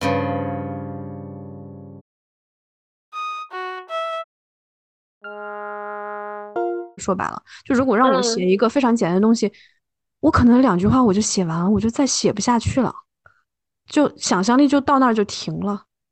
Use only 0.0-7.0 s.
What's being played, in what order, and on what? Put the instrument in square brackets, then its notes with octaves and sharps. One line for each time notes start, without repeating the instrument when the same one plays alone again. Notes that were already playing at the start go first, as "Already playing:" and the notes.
[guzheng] G2 C#3 F3
[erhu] D#6
F#4
E5
[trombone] G#3 [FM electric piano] F6
[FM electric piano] F4 A#4 F5